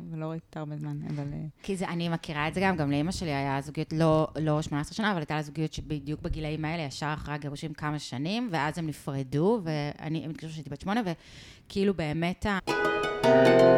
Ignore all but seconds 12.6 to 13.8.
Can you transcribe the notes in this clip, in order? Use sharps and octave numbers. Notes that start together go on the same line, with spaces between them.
G#4 B4 G#5
D#5
F#5
C3 B3 A#4
F3 F#5
C6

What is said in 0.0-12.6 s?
ולא ראיתי אותה הרבה זמן, אבל... אה, כי זה, אני מכירה את זה גם, גם לאימא שלי היה זוגיות לא, לא 18 שנה, אבל הייתה לה זוגיות שבדיוק בגילאים האלה, ישר אחרי הגירושים כמה שנים, ואז הם נפרדו, ואני, הם התקשרו שהייתי בת שמונה, וכאילו באמת,